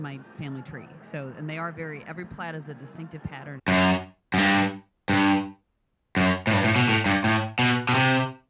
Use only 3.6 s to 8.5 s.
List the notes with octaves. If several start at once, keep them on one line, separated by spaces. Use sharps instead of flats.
F#2
F#2
G2
G2
F#2
A2
G2
A2
B2
A2
G2
A2
B2
B2
C3